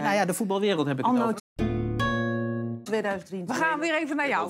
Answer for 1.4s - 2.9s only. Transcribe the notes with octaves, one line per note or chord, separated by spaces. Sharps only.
D1 A3 B3 F4
A#2 C#5